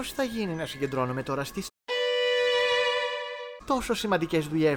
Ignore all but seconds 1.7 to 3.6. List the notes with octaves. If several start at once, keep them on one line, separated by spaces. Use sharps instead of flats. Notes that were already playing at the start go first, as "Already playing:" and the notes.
B4 D5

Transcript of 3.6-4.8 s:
τόσο σημαντικέ δουλειέ